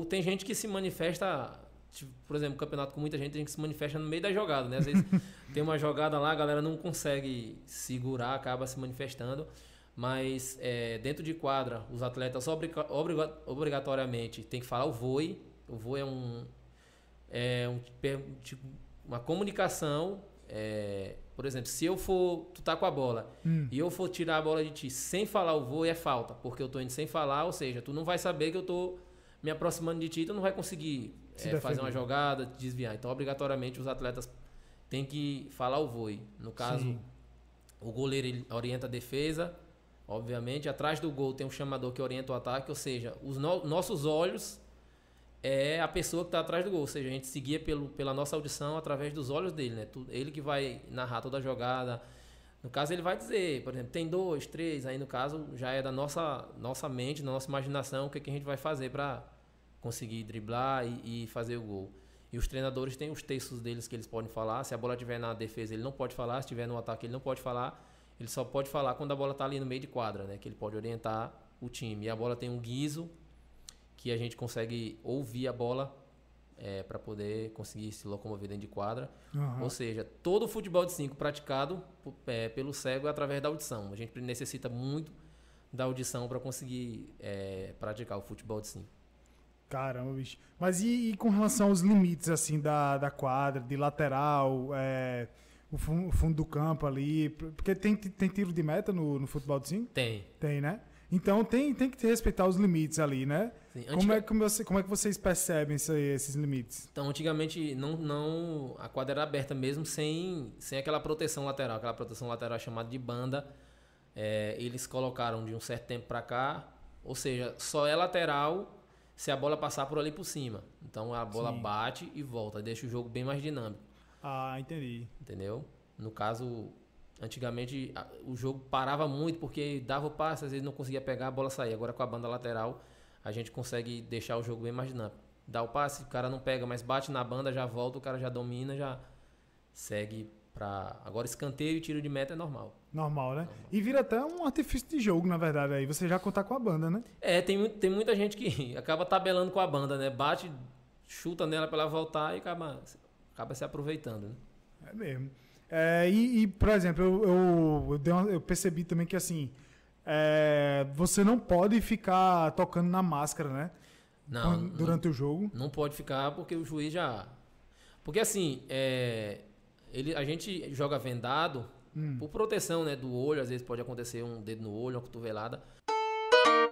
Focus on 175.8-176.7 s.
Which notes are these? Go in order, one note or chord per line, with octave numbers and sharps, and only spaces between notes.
A4
B4 D#5
A#3 D#4 A#4